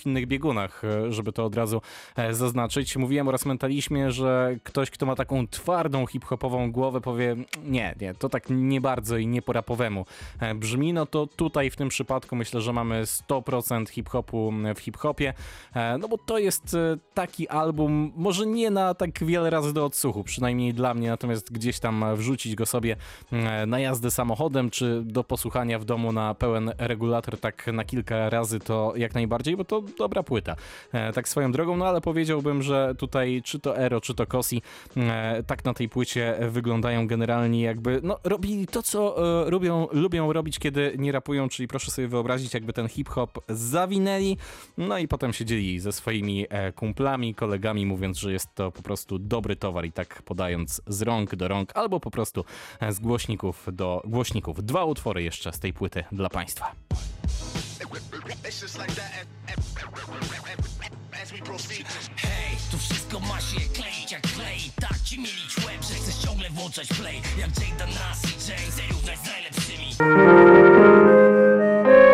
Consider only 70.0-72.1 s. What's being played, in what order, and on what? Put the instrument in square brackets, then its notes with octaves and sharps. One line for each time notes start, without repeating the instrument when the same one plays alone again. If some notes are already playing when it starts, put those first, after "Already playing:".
Already playing: [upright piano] D#3 [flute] A#4
[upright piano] G3
F3
G3
G#3
[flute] C5
C5
D#5
[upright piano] C4 [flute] C#5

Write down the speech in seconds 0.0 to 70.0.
innych biegunach, e, żeby to od razu zaznaczyć. Mówiłem o Rasmentalizmie, że ktoś, kto ma taką twardą hip-hopową głowę powie nie, nie, to tak nie bardzo i nie po rapowemu brzmi, no to tutaj w tym przypadku myślę, że mamy 100% hip-hopu w hip-hopie, e, no bo to jest e, taki album, może nie na tak wiele razy do odsłuchu, przynajmniej dla mnie, natomiast gdzieś tam wrzucić go sobie e, na jazdę samochodem, czy do posłuchania w domu na pełen regulator tak na kilka razy, to jak najbardziej, bo to dobra płyta. E, Tak swoją drogą, no ale powiedziałbym, że tutaj czy to Ero, czy to Kosi, e, tak na tej płycie wyglądają generalnie jakby, no robili to, co e, lubią, lubią robić, kiedy nie rapują, czyli proszę sobie wyobrazić, jakby ten hip-hop zawinęli, no i potem siedzieli ze swoimi e, kumplami, kolegami, mówiąc, że jest to po prostu dobry towar. I tak podając z rąk do rąk, albo po prostu e, z głośników do głośników. Dwa utwory jeszcze z tej płyty dla Państwa. Hej, tu wszystko ma się kleić jak klei Tak ci mielić łeb, że chcesz ciągle włączać play. Jak Jada Nas i Jay, zrównać z najlepszymi.